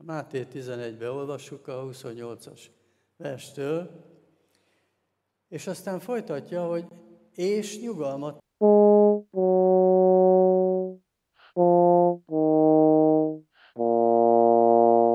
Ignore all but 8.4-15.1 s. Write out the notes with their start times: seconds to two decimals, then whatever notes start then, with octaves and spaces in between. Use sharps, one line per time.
8.62 G#3
9.36 F#3
11.58 F3
12.31 D#3
13.79 A#2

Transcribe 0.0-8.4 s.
Máté 11-be olvassuk a 28-as verstől, és aztán folytatja, hogy és nyugalmat